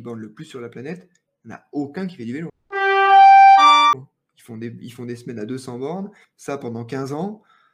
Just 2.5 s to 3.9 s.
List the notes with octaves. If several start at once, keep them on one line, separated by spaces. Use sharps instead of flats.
G4
G5
D4 A#5 D6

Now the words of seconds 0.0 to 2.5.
bornent le plus sur la planète. Il n'y en a aucun qui fait du vélo.